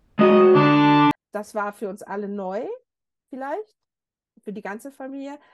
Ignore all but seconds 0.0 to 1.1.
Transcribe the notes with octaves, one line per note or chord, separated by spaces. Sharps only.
G#3 F#4 D#5
D3 D4